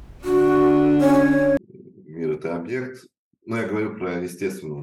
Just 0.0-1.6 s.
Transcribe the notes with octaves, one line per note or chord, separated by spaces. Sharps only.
D3 D4 F#4
C#4 C#5